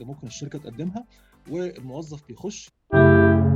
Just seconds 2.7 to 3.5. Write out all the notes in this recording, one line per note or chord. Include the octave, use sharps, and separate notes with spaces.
F#2 C#3 A3 E4 G4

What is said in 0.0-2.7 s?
ممكن الشركة تقدمها والموظف بيخش